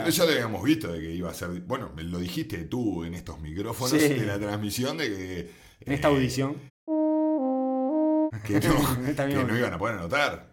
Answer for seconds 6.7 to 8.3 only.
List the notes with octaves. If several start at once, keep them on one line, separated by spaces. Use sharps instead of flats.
D#4
C4
D#4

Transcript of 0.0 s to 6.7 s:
Pero ya lo habíamos visto de que iba a ser. Bueno, lo dijiste tú en estos micrófonos Sí. de la transmisión de que. En esta audición.